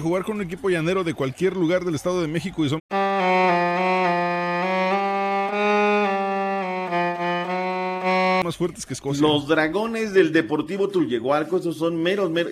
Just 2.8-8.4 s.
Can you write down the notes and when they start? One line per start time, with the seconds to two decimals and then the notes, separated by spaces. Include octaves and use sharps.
2.92 G3
3.20 F#3
3.49 F3
3.78 F#3
4.06 F3
4.63 F#3
4.92 G3
5.48 G#3
6.05 G3
6.62 F#3
6.90 F3
7.18 F3
7.47 F#3
8.04 F#3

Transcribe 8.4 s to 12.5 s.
más fuertes que Escocia. Los dragones del Deportivo Tullehualco, esos son meros, meros.